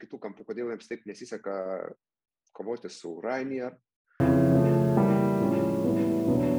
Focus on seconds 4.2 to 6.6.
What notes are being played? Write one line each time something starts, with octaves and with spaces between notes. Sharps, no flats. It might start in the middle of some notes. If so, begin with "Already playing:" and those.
Already playing: F2 C#3 E3
C#3 F3 A3
E3 G3 A#3
A2 F3 G#3 C#4
A2 E3 G3 B3
E2 B2 F#3 B3 D4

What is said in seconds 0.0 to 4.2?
kitų kampų, kodėl jiems taip nesiseka kovoti su Rainier.